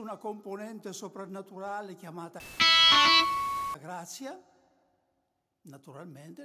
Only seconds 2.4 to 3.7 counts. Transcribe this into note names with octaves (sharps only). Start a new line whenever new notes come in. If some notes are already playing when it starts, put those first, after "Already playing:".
Already playing: E7
E4 C#7
D4 C#6
E4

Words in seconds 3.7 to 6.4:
grazia? Naturalmente